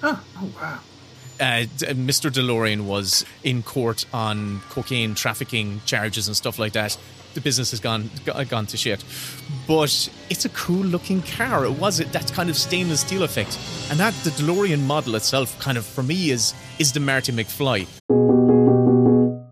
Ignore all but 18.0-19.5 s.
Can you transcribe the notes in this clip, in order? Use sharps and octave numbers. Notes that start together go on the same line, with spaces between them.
B2 G#4
B2 G4
B2 G#4
B2 G4
B2 G4
B2 G#4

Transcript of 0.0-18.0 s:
Oh, oh wow. Uh, Mr. DeLorean was in court on cocaine trafficking charges and stuff like that. The business has gone gone to shit, but it's a cool looking car. It was it that kind of stainless steel effect, and that the DeLorean model itself, kind of for me, is is the Marty McFly.